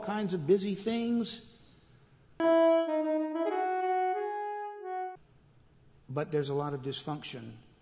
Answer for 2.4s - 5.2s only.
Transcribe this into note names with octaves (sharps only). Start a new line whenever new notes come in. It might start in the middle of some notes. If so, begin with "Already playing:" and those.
Already playing: E4
D#4
D#4
D#4
E4
G#4
F#4
F#4
G#4
F#4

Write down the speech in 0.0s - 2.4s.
kinds of busy things.